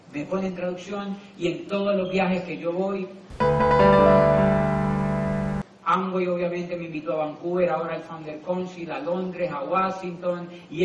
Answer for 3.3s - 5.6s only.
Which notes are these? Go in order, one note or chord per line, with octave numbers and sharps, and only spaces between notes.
D2 B4
D2 B4
B4
G3 D5
D5
D3
E5
G3
G3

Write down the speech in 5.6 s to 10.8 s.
Amway obviamente me invitó a Vancouver, ahora el Founder Council, a Londres, a Washington, y